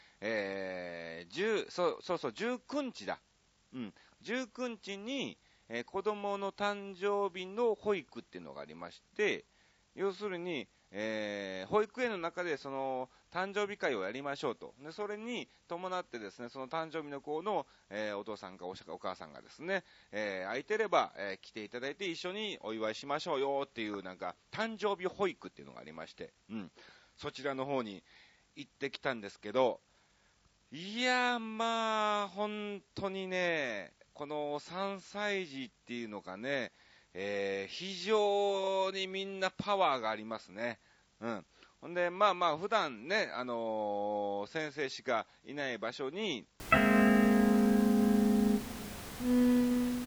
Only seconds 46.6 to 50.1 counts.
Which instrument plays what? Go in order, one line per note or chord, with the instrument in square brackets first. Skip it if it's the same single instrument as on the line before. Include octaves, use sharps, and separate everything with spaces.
[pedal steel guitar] G#3 A#3 C4 E5
[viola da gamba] B3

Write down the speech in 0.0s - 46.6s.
えー、10、そう、そうそう、19日だ。うん、19日に、えー、子供の誕生日の保育っていうのがありまして、要するに、えー、保育園の中でその誕生日会をやりましょうと。で、それに伴ってですね、その誕生日の子の、えー、お父さんかお母さんがですね、えー、空いてれば、え来ていただいて一緒にお祝いしましょうよっていうなんか、誕生日保育っていうのがありまして、うん。そちらの方に行ってきたんですけど、いや、まあ、本当にね、この3歳児っていうのがね、えー、非常にみんなパワーがありますね。うん。ほんで、まあまあ、普段ね、あのー、先生しかいない場所に、